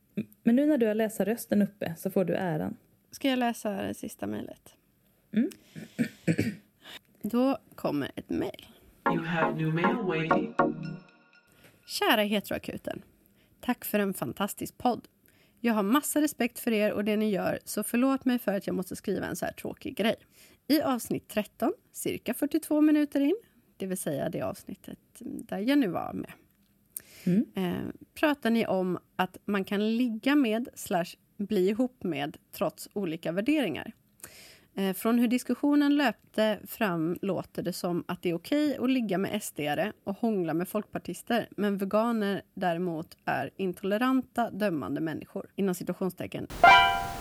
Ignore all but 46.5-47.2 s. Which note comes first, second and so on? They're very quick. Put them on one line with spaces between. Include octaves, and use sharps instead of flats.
F5 G5 B5